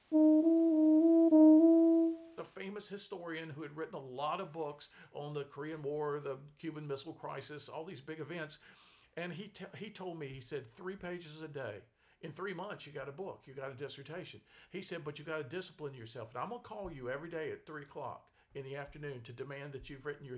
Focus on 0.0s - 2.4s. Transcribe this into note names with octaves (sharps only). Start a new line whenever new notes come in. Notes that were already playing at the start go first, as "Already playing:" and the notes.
D#4
E4
D#4
E4
D#4
E4